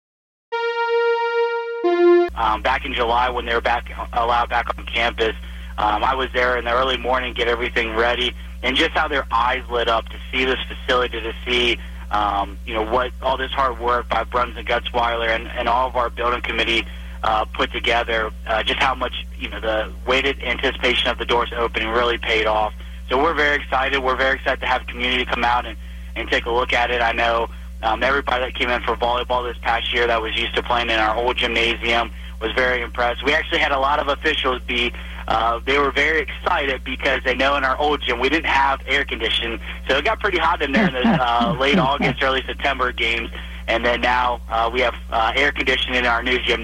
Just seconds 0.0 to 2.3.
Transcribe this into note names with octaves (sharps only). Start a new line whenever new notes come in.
A#4
F4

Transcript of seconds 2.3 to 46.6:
Um, back in July when they were back allowed back on campus, um, I was there in the early morning, get everything ready, and just how their eyes lit up to see this facility, to see um, you know what all this hard work by Bruns and Gutzwiller and, and all of our building committee uh, put together, uh, just how much you know the waited anticipation of the doors opening really paid off. So we're very excited. We're very excited to have community come out and, and take a look at it. I know um, everybody that came in for volleyball this past year that was used to playing in our old gymnasium was very impressed. We actually had a lot of officials be uh, they were very excited because they know in our old gym we didn't have air conditioning, so it got pretty hot in there in the uh, late August, early September games And then now uh, we have uh, air conditioning in our new gym.